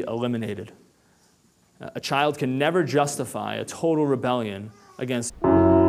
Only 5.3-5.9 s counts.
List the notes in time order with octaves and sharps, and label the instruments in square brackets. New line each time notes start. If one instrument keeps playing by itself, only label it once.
[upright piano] F#2 [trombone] E4